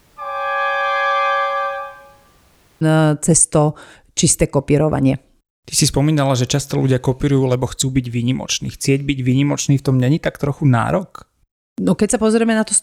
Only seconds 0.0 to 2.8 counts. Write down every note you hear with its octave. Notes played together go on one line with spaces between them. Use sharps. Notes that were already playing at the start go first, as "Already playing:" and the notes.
C#5 G5 G#5 C6 D6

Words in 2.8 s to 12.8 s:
uh, cez to čisté kopírovanie. Ty si spomínala, že často ľudia kopírujú, lebo chcú byť výnimoční. Chcieť byť výnimočný v tom není tak trochu nárok? No keď sa pozrieme na to z